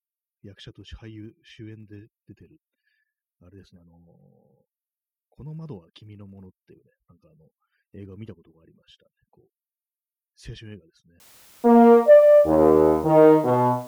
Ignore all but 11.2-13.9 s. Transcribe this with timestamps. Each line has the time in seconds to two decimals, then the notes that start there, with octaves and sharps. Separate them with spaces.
11.65 A#3
12.07 D5
12.47 D#2
13.05 D#3
13.45 B2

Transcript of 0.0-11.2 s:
役者として俳優、主演で出てる、あれですね、あのー、この窓は君のものっていうね、なんかあの、映画を見たことがありましたね。こう、青春映画ですね。